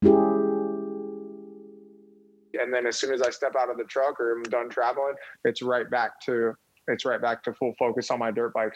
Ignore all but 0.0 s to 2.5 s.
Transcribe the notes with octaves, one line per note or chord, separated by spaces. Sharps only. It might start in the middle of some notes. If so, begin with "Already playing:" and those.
G#3 C#4 E4 G4 G#4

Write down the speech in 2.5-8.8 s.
And then as soon as i step out of the truck or i'm done traveling it's right back to it's right back to full focus on my dirt bike.